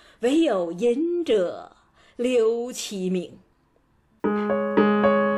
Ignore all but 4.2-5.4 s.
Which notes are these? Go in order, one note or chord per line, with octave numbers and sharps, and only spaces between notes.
G#3
C#5
G#3
C#5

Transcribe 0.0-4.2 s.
惟有饮者留其名。